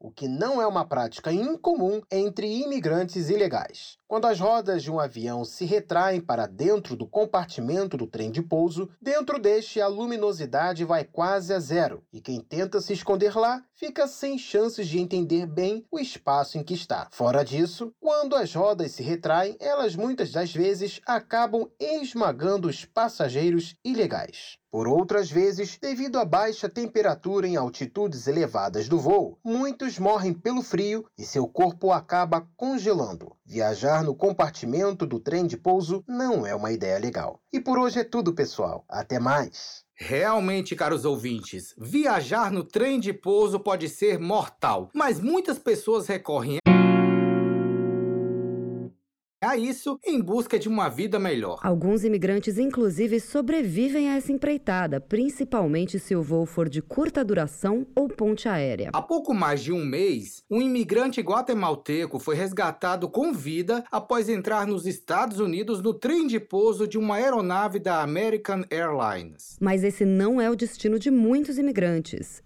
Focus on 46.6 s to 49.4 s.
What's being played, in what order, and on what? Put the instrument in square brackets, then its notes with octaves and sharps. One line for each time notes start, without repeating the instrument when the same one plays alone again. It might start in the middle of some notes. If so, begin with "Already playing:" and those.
[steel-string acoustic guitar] B2 F#3 A#3 C#4 F4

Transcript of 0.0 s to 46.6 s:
o que não é uma prática incomum entre imigrantes ilegais. Quando as rodas de um avião se retraem para dentro do compartimento do trem de pouso, dentro deste a luminosidade vai quase a zero, e quem tenta se esconder lá fica sem chances de entender bem o espaço em que está. Fora disso, quando as rodas se retraem, elas muitas das vezes acabam esmagando os passageiros ilegais. Por outras vezes, devido à baixa temperatura em altitudes elevadas do voo, muitos morrem pelo frio e seu corpo acaba congelando. Viajar no compartimento do trem de pouso não é uma ideia legal. E por hoje é tudo, pessoal. Até mais! Realmente, caros ouvintes, viajar no trem de pouso pode ser mortal, mas muitas pessoas recorrem